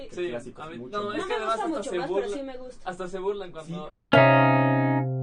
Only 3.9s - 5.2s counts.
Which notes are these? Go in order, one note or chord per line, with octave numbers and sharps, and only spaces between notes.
C3 C#4 D#4 C#5 E5 F5